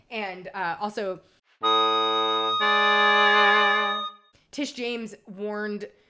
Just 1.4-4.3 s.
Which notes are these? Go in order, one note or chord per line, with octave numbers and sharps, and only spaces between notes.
A2 D#6
G#3 D5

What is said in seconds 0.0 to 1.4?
And uh, also,